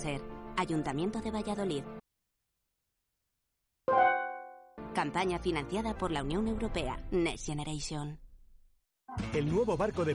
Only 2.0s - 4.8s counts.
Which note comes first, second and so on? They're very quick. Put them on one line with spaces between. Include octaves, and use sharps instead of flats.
C5 G5 F#5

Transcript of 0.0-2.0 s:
ser. Ayuntamiento de Valladolid,